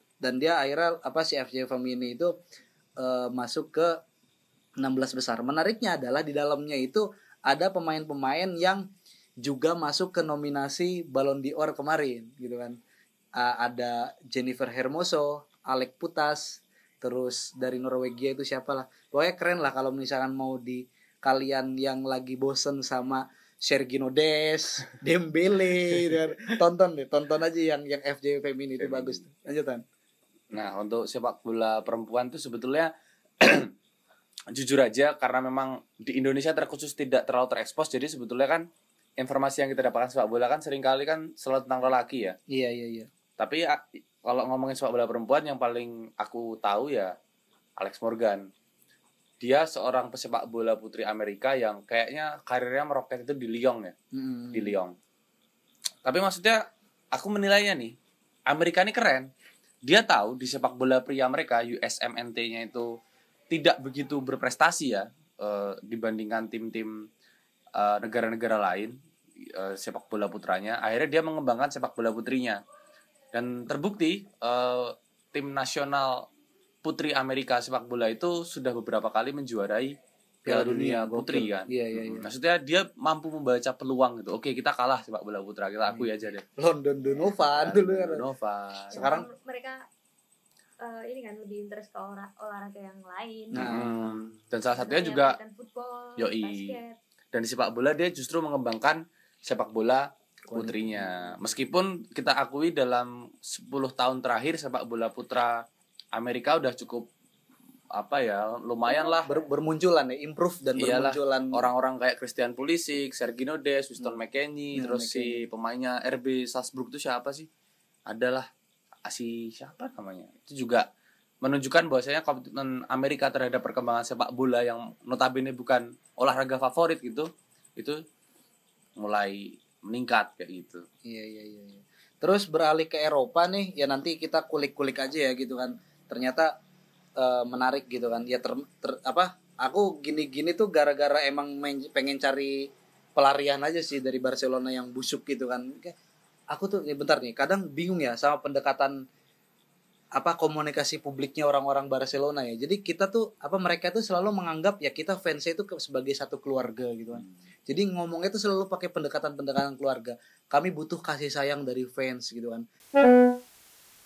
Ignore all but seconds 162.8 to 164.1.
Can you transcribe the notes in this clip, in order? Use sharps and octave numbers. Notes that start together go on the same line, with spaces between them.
C#4
B3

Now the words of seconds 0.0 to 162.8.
Dan dia akhirnya apa si FJ Femini itu eh, masuk ke 16 besar. Menariknya adalah di dalamnya itu ada pemain-pemain yang juga masuk ke nominasi Ballon d'Or kemarin gitu kan. Ah, ada Jennifer Hermoso, Alec Putas, terus dari Norwegia itu siapa lah. Pokoknya keren lah kalau misalkan mau di kalian yang lagi bosen sama Sergino Des, Dembele, gitu kan. tonton deh, tonton aja yang yang FJ Femini itu bagus tuh. Lanjutan. Nah, untuk sepak bola perempuan tuh sebetulnya jujur aja karena memang di Indonesia terkhusus tidak terlalu terekspos jadi sebetulnya kan informasi yang kita dapatkan sepak bola kan sering kali kan selalu tentang lelaki ya. Iya iya iya. Tapi kalau ngomongin sepak bola perempuan yang paling aku tahu ya Alex Morgan. Dia seorang pesepak bola putri Amerika yang kayaknya karirnya meroket itu di Lyon ya, Mm. di Lyon. Tapi maksudnya aku menilainya nih, Amerika ini keren. Dia tahu di sepak bola pria mereka USMNT-nya itu tidak begitu berprestasi ya eh, dibandingkan tim-tim eh, negara-negara lain eh, sepak bola putranya. Akhirnya dia mengembangkan sepak bola putrinya. Dan terbukti eh, tim nasional putri Amerika sepak bola itu sudah beberapa kali menjuarai Piala Dunia Putri kan. Iya iya iya. Maksudnya dia mampu membaca peluang gitu. Oke, kita kalah sepak bola putra, kita akui aja deh. London Donovan dulu kan. Nova. Sekarang- mereka eh, ini kan lebih interest ke olah- olahraga yang lain Nah, Hmm. Dan salah satunya juga football Yoi. basket dan di sepak bola dia justru mengembangkan sepak bola putrinya. Meskipun kita akui dalam 10 tahun terakhir sepak bola putra Amerika udah cukup apa ya, lumayan lah Ber- bermunculan ya, improve dan Iyalah, bermunculan orang-orang kayak Christian Pulisic, Sergino Des, Winston McKennie, Hmm, terus si pemainnya RB Salzburg itu siapa sih? Adalah si siapa namanya? Itu juga menunjukkan bahwasanya komitmen Amerika terhadap perkembangan sepak bola yang notabene bukan olahraga favorit gitu, itu mulai meningkat kayak gitu. Iya iya iya. iya. Terus beralih ke Eropa nih, ya nanti kita kulik-kulik aja ya gitu kan. Ternyata eh, menarik gitu kan. Ya ter, ter- apa? Aku gini-gini tuh gara-gara emang main- pengen cari pelarian aja sih dari Barcelona yang busuk gitu kan. Aku tuh ya bentar nih, kadang bingung ya sama pendekatan apa komunikasi publiknya orang-orang Barcelona ya. Jadi kita tuh apa mereka tuh selalu menganggap ya kita fansnya itu ke- sebagai satu keluarga gitu kan. Jadi ngomongnya tuh selalu pakai pendekatan-pendekatan keluarga. Kami butuh kasih sayang dari fans gitu kan.